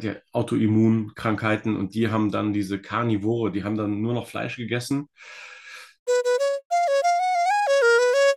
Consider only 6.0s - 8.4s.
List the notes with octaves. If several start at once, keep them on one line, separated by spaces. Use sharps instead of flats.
B4
B4
C#5
F5
C#5
F5
F#5
F5
F#5
G#5
C#5
A#4
B4
C#5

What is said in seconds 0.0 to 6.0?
Ja, Autoimmunkrankheiten und die haben dann diese Karnivore, die haben dann nur noch Fleisch gegessen.